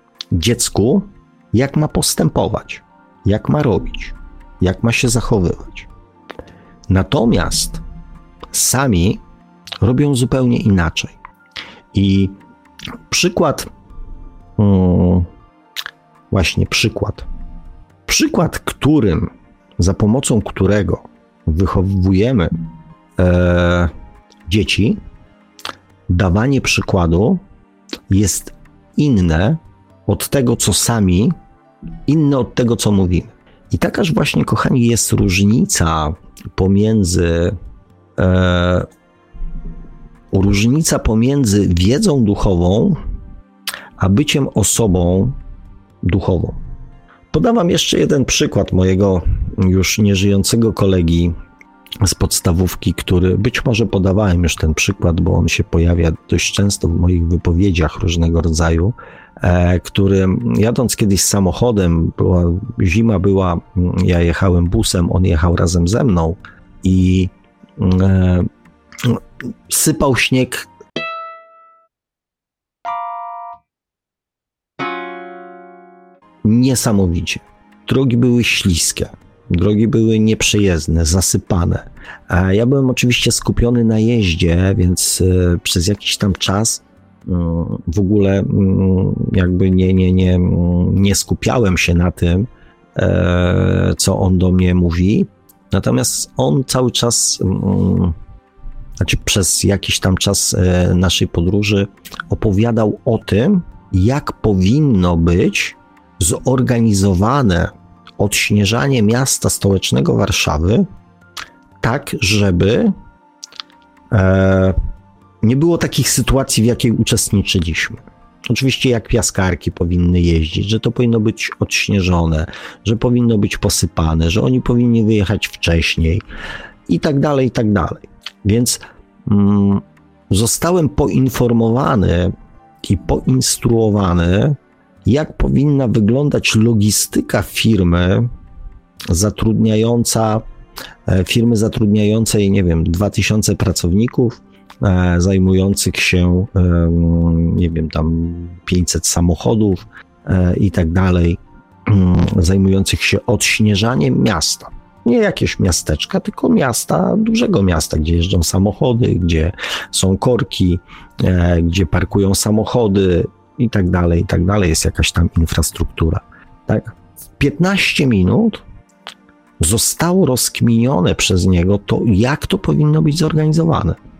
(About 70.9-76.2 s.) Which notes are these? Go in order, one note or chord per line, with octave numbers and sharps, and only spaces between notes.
E5
F5 A#5 B5 D6
F#3 C#4 F4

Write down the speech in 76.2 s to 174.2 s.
niesamowicie. Drogi były śliskie, drogi były nieprzejezdne, zasypane. Ja byłem oczywiście skupiony na jeździe, więc e, przez jakiś tam czas e, w ogóle mm, jakby nie, nie, nie, nie skupiałem się na tym, e, co on do mnie mówi. Natomiast on cały czas, mm, znaczy przez jakiś tam czas naszej podróży, opowiadał o tym, jak powinno być zorganizowane odśnieżanie miasta stołecznego Warszawy, tak żeby e, nie było takich sytuacji, w jakiej uczestniczyliśmy. Oczywiście jak piaskarki powinny jeździć, że to powinno być odśnieżone, że powinno być posypane, że oni powinni wyjechać wcześniej i tak dalej, i tak dalej. Więc mm, zostałem poinformowany i poinstruowany, jak powinna wyglądać logistyka firmy zatrudniająca, e, firmy zatrudniającej, nie wiem, 2000 pracowników, e, zajmujących się, nie wiem, tam 500 samochodów e, i tak dalej, mm, zajmujących się odśnieżaniem miasta. Nie jakieś miasteczka, tylko miasta, dużego miasta, gdzie jeżdżą samochody, gdzie są korki, e, gdzie parkują samochody i tak dalej, i tak dalej. Jest jakaś tam infrastruktura. Tak? W 15 minut zostało rozkminione przez niego to, jak to powinno być zorganizowane.